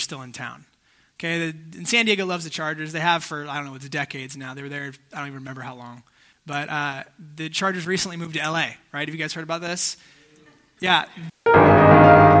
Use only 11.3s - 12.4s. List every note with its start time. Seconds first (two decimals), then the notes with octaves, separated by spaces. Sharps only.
11.46 A#4
11.54 G#1 G2 D#3 G#4
11.66 G#4
11.78 D#5
11.91 G#1 G2 D#3 F5
12.04 F5
12.16 G4